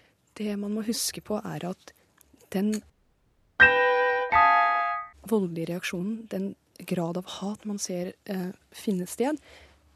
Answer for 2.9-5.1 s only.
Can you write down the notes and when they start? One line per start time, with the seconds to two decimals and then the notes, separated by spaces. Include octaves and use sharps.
3.60 B4 G5 G6 A#6 E7
4.32 F5 G#5 A5 D#6 B6 C#7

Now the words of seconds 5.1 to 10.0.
voldelige reaksjonen, den grad av hat man ser eh, finne sted,